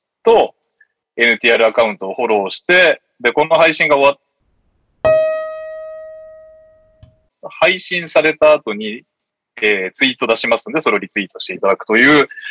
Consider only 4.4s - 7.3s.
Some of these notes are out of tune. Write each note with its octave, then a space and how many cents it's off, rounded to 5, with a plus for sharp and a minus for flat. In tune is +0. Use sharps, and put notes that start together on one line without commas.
D#5 +25